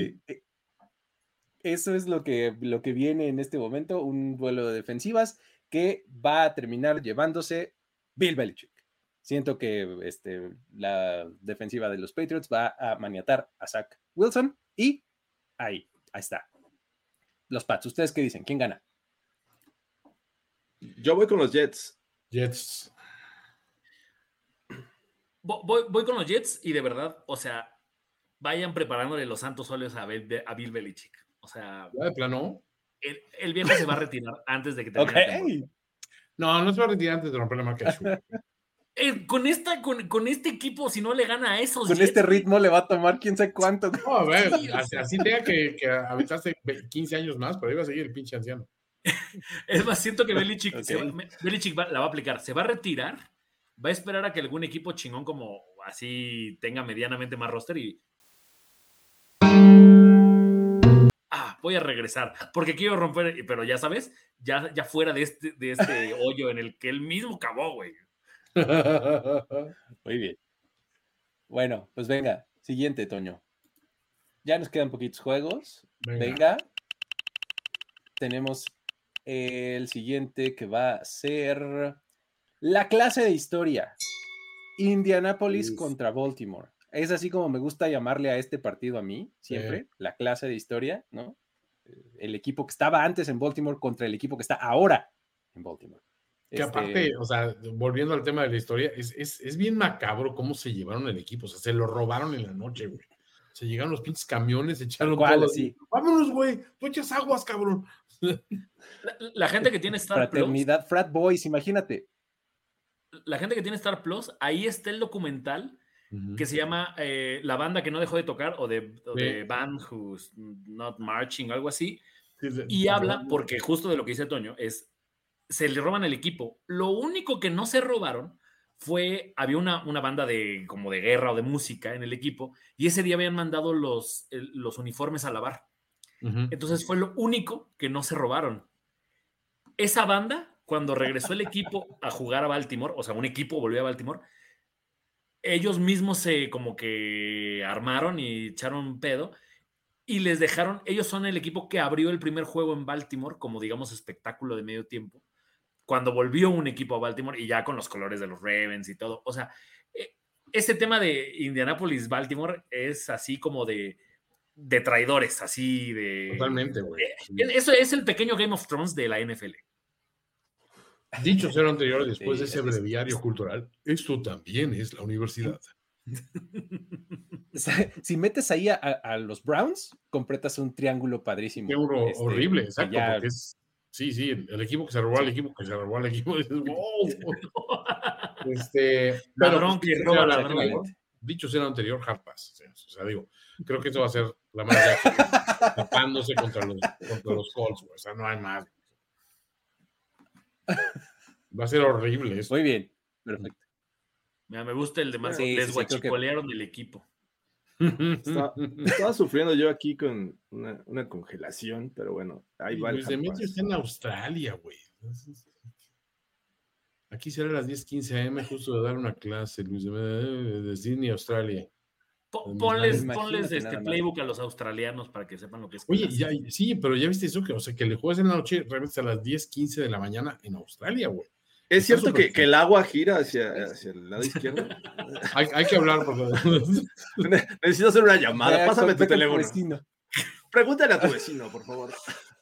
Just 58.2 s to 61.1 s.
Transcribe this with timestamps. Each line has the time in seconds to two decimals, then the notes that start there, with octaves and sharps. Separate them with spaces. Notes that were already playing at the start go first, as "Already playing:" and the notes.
59.41 G3 A3 D#4
60.83 B2 A#3